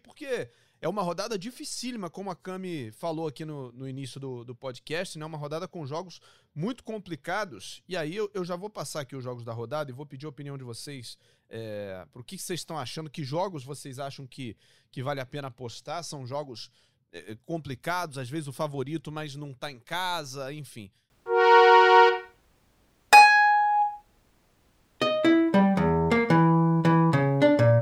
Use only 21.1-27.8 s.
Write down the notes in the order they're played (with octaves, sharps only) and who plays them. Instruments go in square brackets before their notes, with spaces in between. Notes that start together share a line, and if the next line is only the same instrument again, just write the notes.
[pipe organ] F#4 A#4
[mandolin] G#5
[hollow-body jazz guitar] D#5
E4
G3
E2
A#3
E3
E3
C#3
D4
A#2